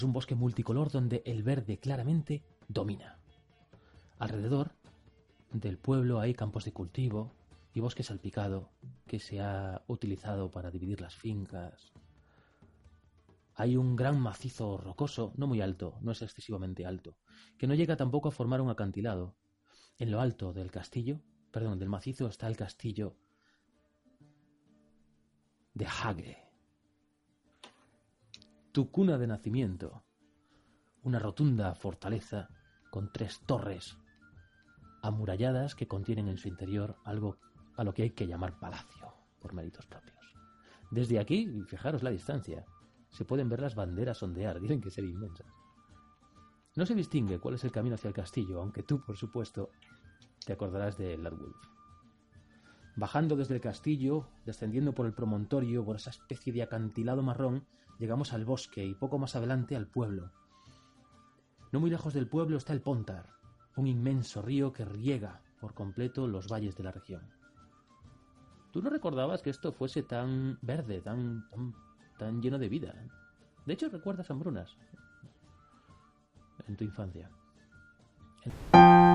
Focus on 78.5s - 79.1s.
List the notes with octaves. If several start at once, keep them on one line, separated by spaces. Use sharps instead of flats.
F3 G5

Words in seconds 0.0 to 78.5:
un bosque multicolor donde el verde claramente domina. Alrededor del pueblo hay campos de cultivo y bosque salpicado que se ha utilizado para dividir las fincas. Hay un gran macizo rocoso, no muy alto, no es excesivamente alto, que no llega tampoco a formar un acantilado. En lo alto del castillo, perdón, del macizo está el castillo de Hage. Tu cuna de nacimiento, una rotunda fortaleza con tres torres amuralladas que contienen en su interior algo a lo que hay que llamar palacio, por méritos propios. Desde aquí, fijaros la distancia, se pueden ver las banderas ondear, dicen que ser inmensas. No se distingue cuál es el camino hacia el castillo, aunque tú, por supuesto, te acordarás de Ladwolf. Bajando desde el castillo, descendiendo por el promontorio, por esa especie de acantilado marrón, llegamos al bosque y poco más adelante al pueblo. No muy lejos del pueblo está el Pontar, un inmenso río que riega por completo los valles de la región. Tú no recordabas que esto fuese tan verde, tan, tan, lleno de vida. De hecho, recuerdas hambrunas en tu infancia. En